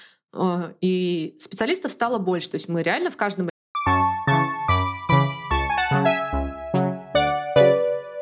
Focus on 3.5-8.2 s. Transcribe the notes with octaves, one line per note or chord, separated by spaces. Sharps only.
D6
F#2 A5 C#6
C#3 E3 A5 C#6
F#2 B5 D6
C#3 E3 B5 D6
C#2 A5 C#6
G#5
F#5 A5
C#3 F#3
E5 G#5
C#2
C#3 F#3
D2 D5 F#5
C#3 F#3 B4 D5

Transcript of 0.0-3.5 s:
а, и специалистов стало больше. То есть мы реально в каждом